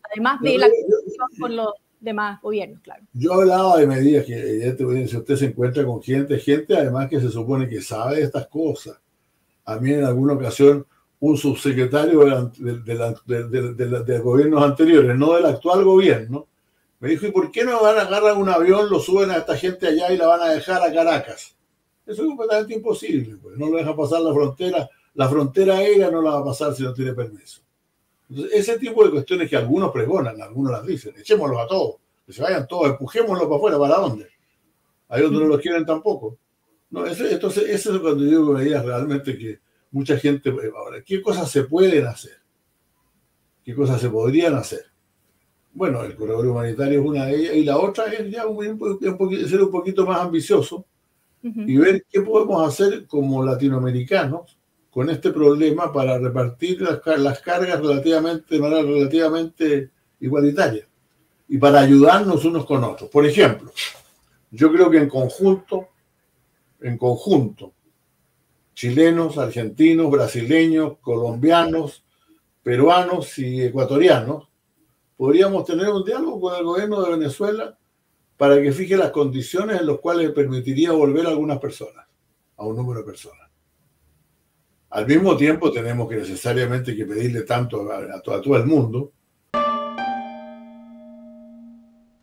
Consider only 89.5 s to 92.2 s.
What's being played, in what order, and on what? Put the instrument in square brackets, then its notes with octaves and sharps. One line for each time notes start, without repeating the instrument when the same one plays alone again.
[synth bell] A#3 D#5 [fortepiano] D5
[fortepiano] G5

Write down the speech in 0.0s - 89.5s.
Además de la con los demás gobiernos, claro. Yo hablaba de medidas que, si usted se encuentra con gente, gente además que se supone que sabe de estas cosas. A mí en alguna ocasión un subsecretario de, de, gobiernos anteriores, no del actual gobierno, me dijo, ¿y por qué no van a agarrar un avión, lo suben a esta gente allá y la van a dejar a Caracas? Eso es completamente imposible, pues. no lo deja pasar la frontera. La frontera aérea no la va a pasar si no tiene permiso. Entonces, ese tipo de cuestiones que algunos pregonan, algunos las dicen, echémoslos a todos, que se vayan todos, empujémoslos para afuera, ¿para dónde? Hay otros no los quieren tampoco. Entonces, eso es cuando yo veía realmente que mucha gente, ahora, ¿qué cosas se pueden hacer? ¿Qué cosas se podrían hacer? Bueno, el corredor humanitario es una de ellas, y la otra es ya ser un poquito más ambicioso y ver qué podemos hacer como latinoamericanos con este problema para repartir las, las cargas relativamente, de manera relativamente igualitaria y para ayudarnos unos con otros. Por ejemplo, yo creo que en conjunto, en conjunto, chilenos, argentinos, brasileños, colombianos, peruanos y ecuatorianos, podríamos tener un diálogo con el gobierno de Venezuela para que fije las condiciones en las cuales permitiría volver a algunas personas, a un número de personas. Al mismo tiempo tenemos que necesariamente que pedirle tanto a, todo el mundo